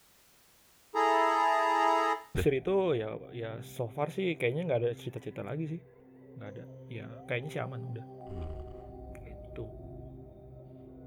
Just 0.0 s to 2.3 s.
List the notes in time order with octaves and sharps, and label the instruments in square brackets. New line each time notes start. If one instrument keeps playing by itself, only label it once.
[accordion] E4 G#4 A4 A#5